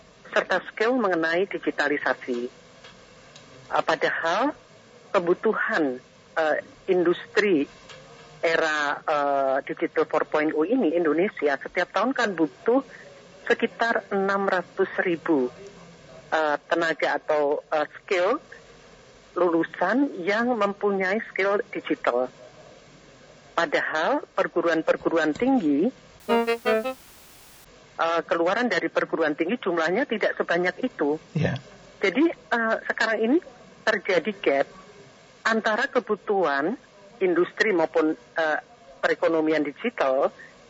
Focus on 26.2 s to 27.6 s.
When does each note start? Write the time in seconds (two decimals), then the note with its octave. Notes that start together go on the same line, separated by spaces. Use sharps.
26.29 G#3 A#3
26.47 A#3
26.66 A3 B3
26.84 C4